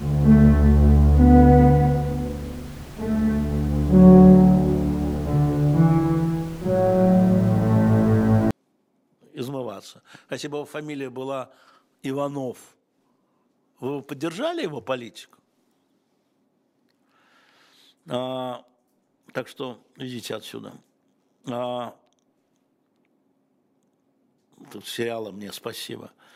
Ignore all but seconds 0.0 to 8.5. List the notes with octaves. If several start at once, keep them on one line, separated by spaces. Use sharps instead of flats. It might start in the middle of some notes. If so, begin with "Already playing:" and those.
Already playing: D2
A3
B3
D2 A3
F#3
D3
E3
A1 A2 F#3
A3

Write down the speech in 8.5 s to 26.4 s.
измываться. А если бы его фамилия была Иванов, вы бы поддержали его политику? А, так что идите отсюда. А, тут сериала мне спасибо.